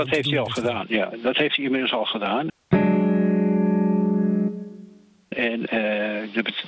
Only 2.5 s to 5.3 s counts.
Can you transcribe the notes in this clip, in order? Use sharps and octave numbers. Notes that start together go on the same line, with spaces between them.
F#3 G#3 D4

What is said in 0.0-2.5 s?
Dat heeft hij al gedaan. Ja, dat heeft hij inmiddels al gedaan.